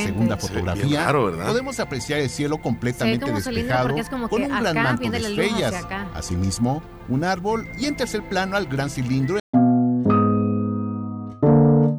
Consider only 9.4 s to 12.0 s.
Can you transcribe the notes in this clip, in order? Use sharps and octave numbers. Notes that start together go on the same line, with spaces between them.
B2 F5
G#2 B3 D#6
D3 A#3